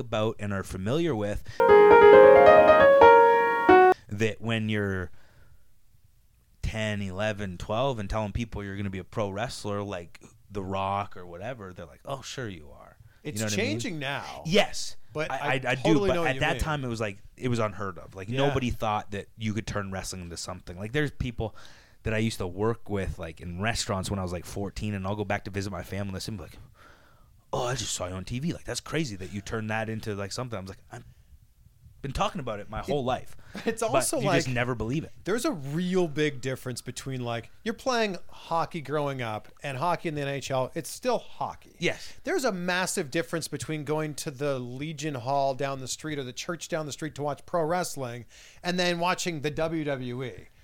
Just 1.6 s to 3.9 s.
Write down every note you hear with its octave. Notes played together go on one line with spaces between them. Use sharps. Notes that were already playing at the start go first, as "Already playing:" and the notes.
Already playing: A#4 C5
G#4
A#4
G#4
C5
C#5
F5
D#5
D#5
D#5
C#5
A#4
F#4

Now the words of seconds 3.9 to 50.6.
That when you're 10, 11, 12 and telling people you're going to be a pro wrestler like The Rock or whatever, they're like, "Oh, sure you are." It's you know what I mean? changing now. Yes, But I, I I, totally do. know But at that mean. time, it was like it was unheard of. Like Yeah. nobody thought that you could turn wrestling into something. Like there's people that I used to work with, like in restaurants when I was like 14, and I'll go back to visit my family. and be like, "Oh, I just saw you on TV. Like that's crazy that you turned that into like something." I was like, "I've been talking about it my whole life." It's also you like just never believe it. There's a real big difference between like you're playing hockey growing up and hockey in the NHL. It's still hockey. Yes. There's a massive difference between going to the Legion Hall down the street or the church down the street to watch pro wrestling and then watching the WWE.